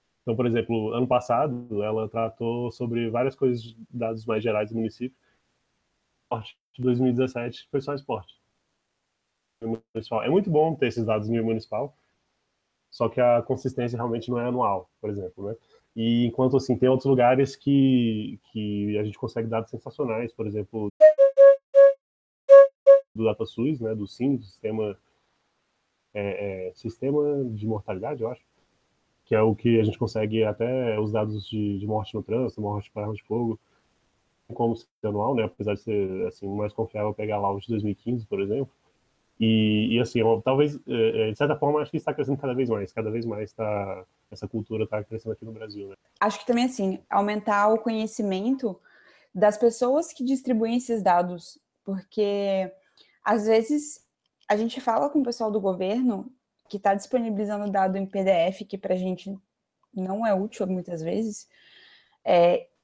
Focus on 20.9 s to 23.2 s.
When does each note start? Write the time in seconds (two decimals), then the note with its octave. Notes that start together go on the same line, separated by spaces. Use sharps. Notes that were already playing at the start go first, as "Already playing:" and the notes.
21.01 D#5
21.19 C#5
21.38 C#5
21.75 C#5
22.50 C#5
22.87 C#5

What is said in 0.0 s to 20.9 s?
Então, por exemplo, ano passado, ela tratou sobre várias coisas, dados mais gerais do município, esporte. De 2017 foi só esporte. É muito bom ter esses dados no municipal, só que a consistência realmente não é anual, por exemplo, né? E enquanto assim tem outros lugares que, que a gente consegue dados sensacionais, por exemplo,